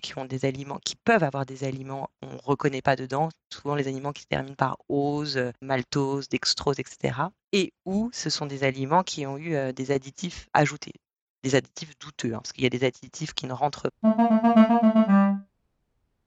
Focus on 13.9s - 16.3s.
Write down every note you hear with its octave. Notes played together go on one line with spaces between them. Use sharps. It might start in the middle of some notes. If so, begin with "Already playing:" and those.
A3
A#3
A3
A#3
A3
A#3
A3
A3
G3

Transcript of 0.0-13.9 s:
qui ont des aliments, qui peuvent avoir des aliments, on ne reconnaît pas dedans, souvent les aliments qui se terminent par ose, maltose, dextrose, etc. Et où ce sont des aliments qui ont eu euh, des additifs ajoutés, des additifs douteux, hein, parce qu'il y a des additifs qui ne rentrent